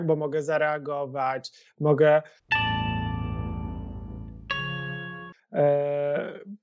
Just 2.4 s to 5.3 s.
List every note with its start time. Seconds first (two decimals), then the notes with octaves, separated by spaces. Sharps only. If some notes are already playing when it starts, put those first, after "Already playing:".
2.52 A1 E2 G2 D5 A5
4.51 C#3 F3 C#5